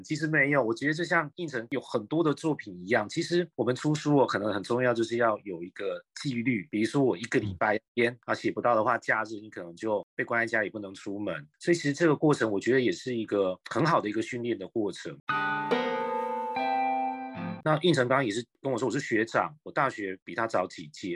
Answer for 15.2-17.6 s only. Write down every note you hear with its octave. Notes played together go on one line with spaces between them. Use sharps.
D3 G#3 G4 A5 D#6 F#6
A#3 B3 A#4 C5
C4 E5 G5
G#2 F3 A3